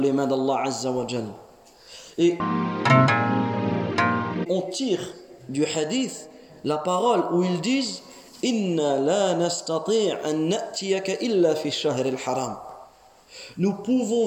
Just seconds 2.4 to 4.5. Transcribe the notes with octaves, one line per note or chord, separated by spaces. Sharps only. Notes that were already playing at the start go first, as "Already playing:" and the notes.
Already playing: G#2 F3 A#3 D#4 G4
A#2
G#2 C3 G3 C4 D#4 G#4
A#2
G2 F3 A#3 D#4 G4
A#2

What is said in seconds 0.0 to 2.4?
les mains d'Allah Azza wa Et